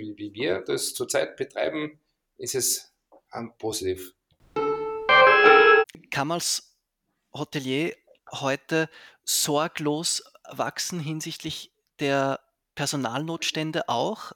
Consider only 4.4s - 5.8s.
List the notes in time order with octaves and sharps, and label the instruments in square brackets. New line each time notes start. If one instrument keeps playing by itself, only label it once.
[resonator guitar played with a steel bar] A4
[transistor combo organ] C5 D5 G5
G#4 E6
[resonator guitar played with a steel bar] A4 A#4 G5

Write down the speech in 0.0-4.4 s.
wie, wie wir das zurzeit betreiben, ist es ähm, positiv.